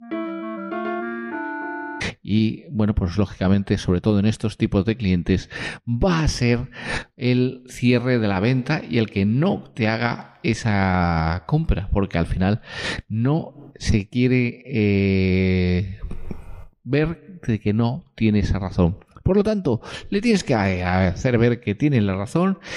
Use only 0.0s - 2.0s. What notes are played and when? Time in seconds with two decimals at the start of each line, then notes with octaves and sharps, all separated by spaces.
0.01 A#3
0.11 A3 E4
0.26 G3
0.41 A3
0.57 G3
0.71 A3 F4
0.85 F4
1.01 A#3
1.32 D4 E4
1.61 F4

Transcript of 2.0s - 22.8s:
y bueno pues lógicamente sobre todo en estos tipos de clientes va a ser el cierre de la venta y el que no te haga esa compra porque al final no se quiere eh, ver de que no tiene esa razón por lo tanto, le tienes que hacer ver que tiene la razón